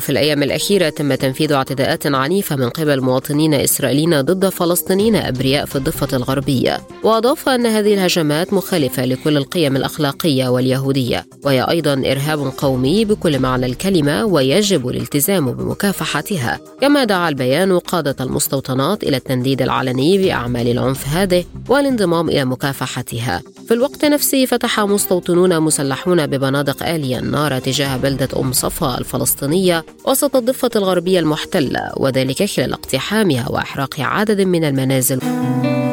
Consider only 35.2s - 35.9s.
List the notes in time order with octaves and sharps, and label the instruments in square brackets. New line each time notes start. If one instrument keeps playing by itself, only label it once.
[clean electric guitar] D#3 [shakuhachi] B3
[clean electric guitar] C3
D4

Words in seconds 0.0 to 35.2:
في الأيام الأخيرة تم تنفيذ اعتداءات عنيفة من قبل مواطنين إسرائيليين ضد فلسطينيين أبرياء في الضفة الغربية. وأضاف أن هذه الهجمات مخالفة لكل القيم الأخلاقية واليهودية وهي أيضا إرهاب قومي بكل معنى الكلمة ويجب الالتزام بمكافحتها. كما دعا البيان قادة المستوطنات إلى التنديد العلني بأعمال العنف هذه والانضمام إلى مكافحتها. في الوقت نفسه فتح مستوطنون مسلحون ببنادق آلية النار تجاه بلدة أم صفا الفلسطينية وسط الضفة الغربية المحتلة وذلك خلال اقتحامها وإحراق عدد من المنازل